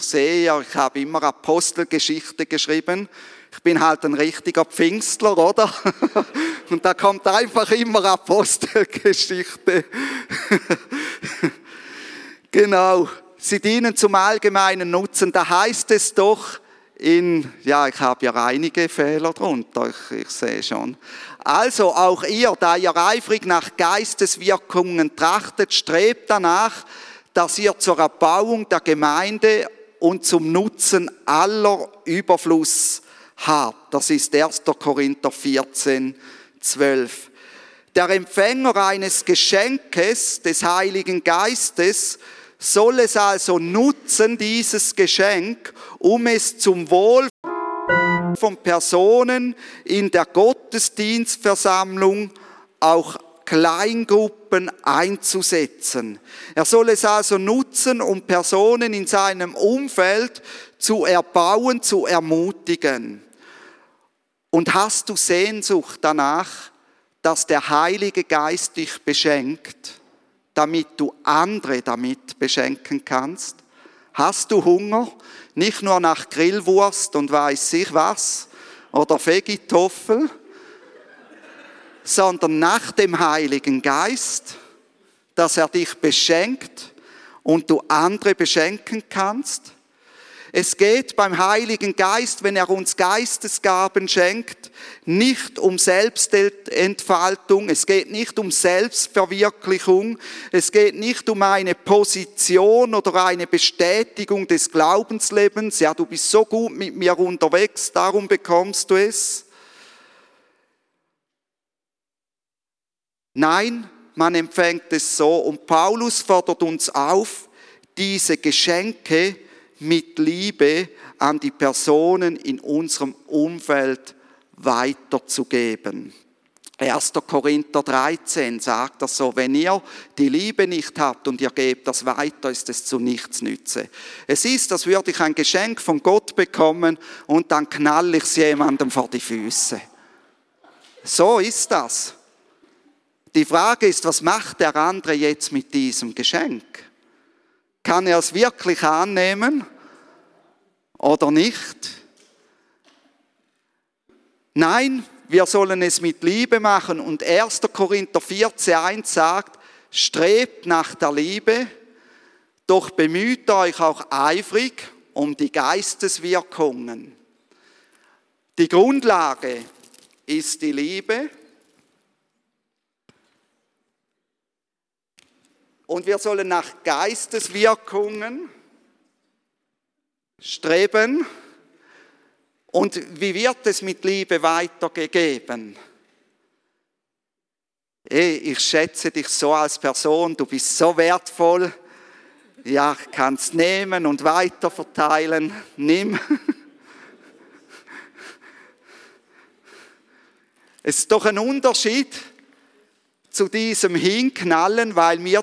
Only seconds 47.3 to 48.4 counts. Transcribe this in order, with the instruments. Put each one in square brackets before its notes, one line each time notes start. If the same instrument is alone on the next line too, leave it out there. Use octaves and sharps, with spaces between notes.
[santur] E4 F4 G#4
[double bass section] F3 [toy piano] C5 [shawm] B5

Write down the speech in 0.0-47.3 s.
sehe ja, ich habe immer Apostelgeschichte geschrieben. Ich bin halt ein richtiger Pfingstler, oder? Und da kommt einfach immer Apostelgeschichte. genau. Sie dienen zum allgemeinen Nutzen. Da heißt es doch in, ja, ich habe ja einige Fehler drunter, ich, ich sehe schon. Also auch ihr, da ihr eifrig nach Geisteswirkungen trachtet, strebt danach, dass ihr zur Erbauung der Gemeinde und zum Nutzen aller Überfluss habt. Das ist 1. Korinther 14, 12. Der Empfänger eines Geschenkes des Heiligen Geistes soll es also nutzen, dieses Geschenk, um es zum Wohl